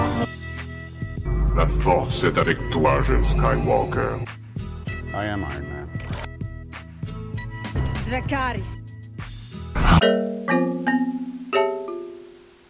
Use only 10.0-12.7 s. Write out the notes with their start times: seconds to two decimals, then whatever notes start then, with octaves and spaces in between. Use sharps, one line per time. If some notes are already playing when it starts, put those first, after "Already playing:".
10.01 G3 A#3 G#4 A#4 C#5 D#5
10.48 F3 B3 C4 F4 C5
10.87 B3 C4
11.53 G4 G#4 C#5 E5 A5
11.88 F4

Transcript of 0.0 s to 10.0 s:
La force est avec toi, jeune Skywalker. I am Iron Man. Dracaris.